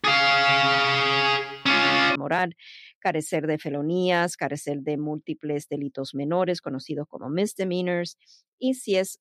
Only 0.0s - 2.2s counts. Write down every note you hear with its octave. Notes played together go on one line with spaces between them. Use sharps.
G#4 F5
C#4 F4